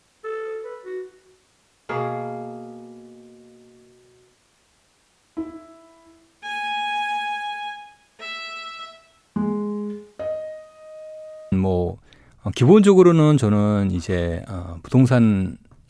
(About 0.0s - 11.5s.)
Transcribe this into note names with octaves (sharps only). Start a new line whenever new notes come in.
A4
B4
F#4
B2 A#3 G#4 F5
E4
G#5
E5
G#3
D#5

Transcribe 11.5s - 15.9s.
뭐 어, 기본적으로는 저는 이제 어, 부동산